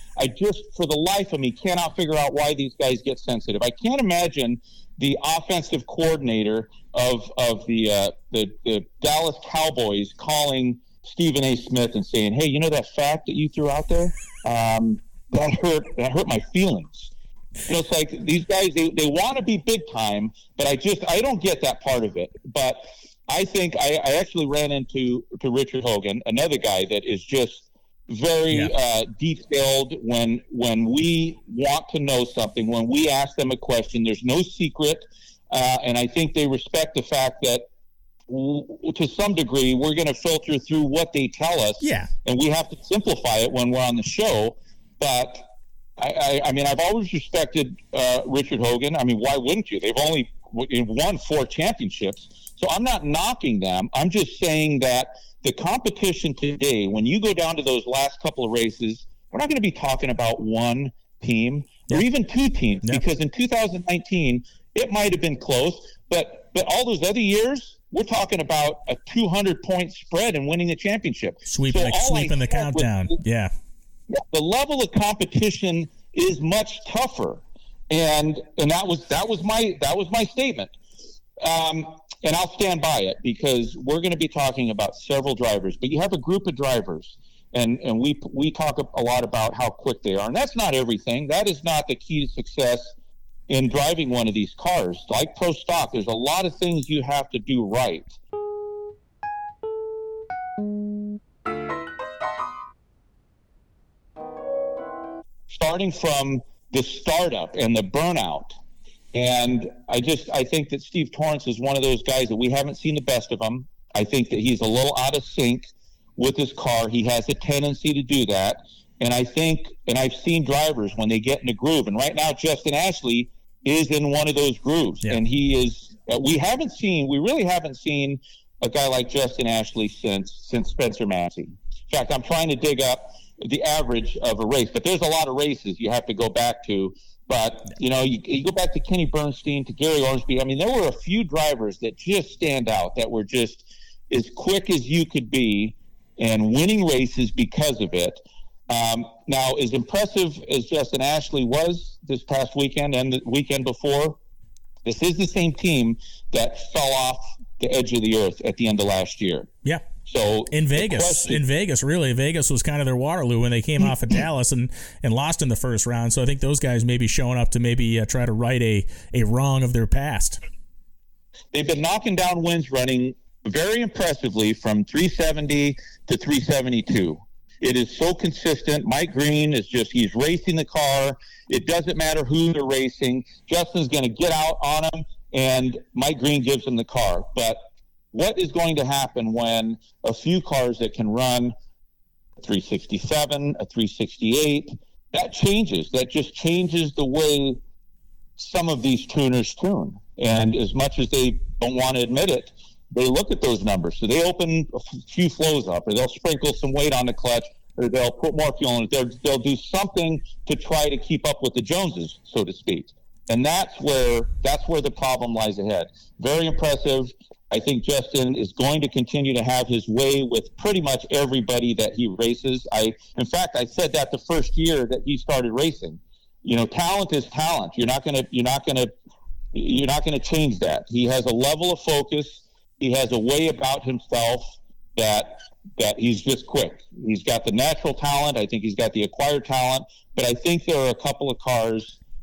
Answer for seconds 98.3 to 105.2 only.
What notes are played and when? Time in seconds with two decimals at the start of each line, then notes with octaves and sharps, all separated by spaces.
98.33 G#4
99.23 G#5
99.63 A4
100.30 F#5
100.58 G#3
101.45 D2 A3 F4 E6 B6
101.69 E4 B4 C6 A#6
101.87 F#6
101.99 C5 D#5
102.20 D#5 E5 F#5 A5 C6
102.37 B5 C6 D6 D#6
104.16 D#3 B3
104.37 C#5
104.77 C4 E4 F#5
105.04 G5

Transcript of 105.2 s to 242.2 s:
starting from the startup and the burnout. And I just I think that Steve Torrence is one of those guys that we haven't seen the best of him. I think that he's a little out of sync with his car. He has a tendency to do that. And I think, and I've seen drivers when they get in a groove, and right now Justin Ashley is in one of those grooves, yeah. and he is. Uh, we haven't seen, we really haven't seen a guy like Justin Ashley since since Spencer Massey. In fact, I'm trying to dig up the average of a race, but there's a lot of races you have to go back to. But you know, you, you go back to Kenny Bernstein, to Gary Ormsby. I mean, there were a few drivers that just stand out that were just as quick as you could be and winning races because of it. Um, now, as impressive as Justin Ashley was this past weekend and the weekend before, this is the same team that fell off the edge of the earth at the end of last year. Yeah. So in Vegas, question, in Vegas, really, Vegas was kind of their Waterloo when they came off of Dallas and, and lost in the first round. So I think those guys may be showing up to maybe uh, try to right a, a wrong of their past. They've been knocking down wins running very impressively from 370 to 372. It is so consistent. Mike Green is just, he's racing the car. It doesn't matter who they're racing. Justin's going to get out on him, and Mike Green gives him the car. But what is going to happen when a few cars that can run a 367, a 368, that changes. That just changes the way some of these tuners tune. And as much as they don't want to admit it, they look at those numbers. So they open a few flows up, or they'll sprinkle some weight on the clutch, or they'll put more fuel in it. They'll, they'll do something to try to keep up with the Joneses, so to speak. And that's where that's where the problem lies ahead. Very impressive. I think Justin is going to continue to have his way with pretty much everybody that he races. I, in fact, I said that the first year that he started racing. You know, talent is talent. You're not gonna, you're not gonna, you're not gonna change that. He has a level of focus he has a way about himself that that he's just quick. He's got the natural talent. I think he's got the acquired talent. But I think there are a couple of cars